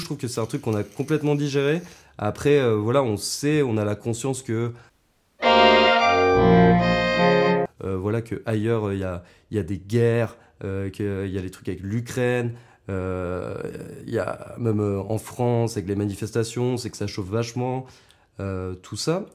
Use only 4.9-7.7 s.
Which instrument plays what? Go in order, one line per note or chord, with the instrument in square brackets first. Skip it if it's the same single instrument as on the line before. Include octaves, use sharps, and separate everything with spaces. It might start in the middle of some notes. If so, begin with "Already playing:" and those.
[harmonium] D2 G4 [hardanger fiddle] A#3 C5 [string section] D#5 F5
[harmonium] F#2 G5 [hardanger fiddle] D6
[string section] A#1 F3 [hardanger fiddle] E4
[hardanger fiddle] C5 D#5
[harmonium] C#3 [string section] F3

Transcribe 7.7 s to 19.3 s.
euh, voilà, que ailleurs il y a, y a des guerres, euh, qu'il y a des trucs avec l'Ukraine. Il y a même en France avec les manifestations, c'est que ça chauffe vachement, tout ça.